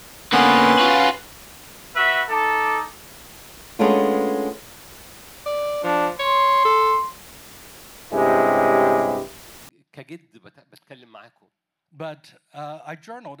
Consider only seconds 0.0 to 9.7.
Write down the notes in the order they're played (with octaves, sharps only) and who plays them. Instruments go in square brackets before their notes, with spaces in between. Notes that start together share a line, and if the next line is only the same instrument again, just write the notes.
[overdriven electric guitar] D3 A#3 [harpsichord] B3 [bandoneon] C#4 B4 C6
[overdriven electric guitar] F4 F#4
[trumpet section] F#4 B4 E5
D#4 A4 A5 D6
[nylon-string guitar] G#3 A3 B3 C#4 D4 F4
[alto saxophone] D5
[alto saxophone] F3 [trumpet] D4
[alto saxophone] C#5 [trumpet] C6
[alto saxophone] A4
[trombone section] G2 C3 G#3 C#4 E4 G4